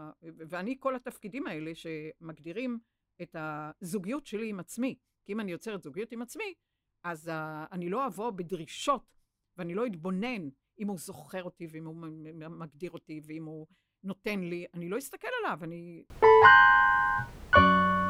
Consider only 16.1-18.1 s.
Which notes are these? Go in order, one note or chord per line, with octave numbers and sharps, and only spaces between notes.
A4 B5
G#5 A#5 C6 F#6 G6
F#2 D5 C#6 F#6